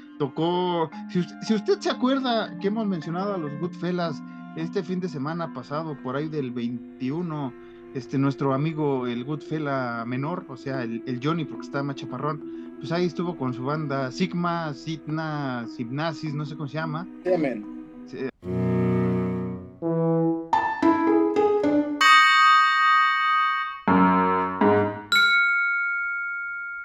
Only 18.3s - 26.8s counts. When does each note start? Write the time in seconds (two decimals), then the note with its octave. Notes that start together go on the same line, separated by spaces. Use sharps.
18.45 F#2 B2
19.82 E3
20.53 A5
20.82 E4
21.07 G#4
21.36 G#4
21.63 D4
22.01 C#6 D#6 G6 A#6 C#7 F#7
23.88 F#2
24.61 G#2
25.12 F6 C#7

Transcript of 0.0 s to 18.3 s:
Tocó, si usted, si usted se acuerda que hemos mencionado a los Goodfellas este fin de semana pasado, por ahí del 21, este, nuestro amigo el Goodfella menor, o sea, el, el Johnny, porque estaba más chaparrón, pues ahí estuvo con su banda Sigma, Sitna, Sibnasis, no sé cómo se llama, eh,